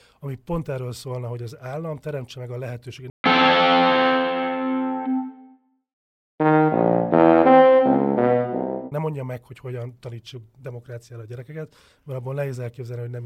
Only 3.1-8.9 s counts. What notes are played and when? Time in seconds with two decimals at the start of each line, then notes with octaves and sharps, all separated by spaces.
3.26 C4 A4
6.40 D#3
6.72 A#1
7.12 E2
7.45 C4
7.85 C#2
8.17 B2
8.53 C2